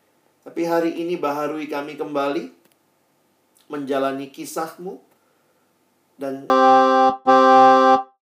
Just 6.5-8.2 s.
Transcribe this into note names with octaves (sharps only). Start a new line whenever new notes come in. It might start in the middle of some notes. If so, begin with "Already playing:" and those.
Already playing: C4 G4
C4 G4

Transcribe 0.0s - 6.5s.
Tapi hari ini baharui kami kembali menjalani kisahmu dan